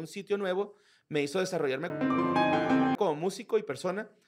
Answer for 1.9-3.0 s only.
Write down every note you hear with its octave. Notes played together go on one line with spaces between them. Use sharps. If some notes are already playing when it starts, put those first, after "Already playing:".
Already playing: D3 D#4
C4
D6
F3 C6
D#4 G#5
D3 G5
C4 G5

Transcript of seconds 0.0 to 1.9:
a un sitio nuevo, me hizo desarrollarme